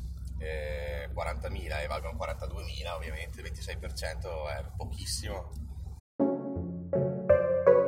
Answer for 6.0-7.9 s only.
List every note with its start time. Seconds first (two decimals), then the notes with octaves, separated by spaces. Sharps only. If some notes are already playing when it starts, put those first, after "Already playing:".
6.19 C#3 F#3 A3 C#4
6.56 F2
6.93 C#3 F#3 A3 C#4
7.29 F2 C5 D5
7.67 C#3 F#3 A3 C#4 B4 C#5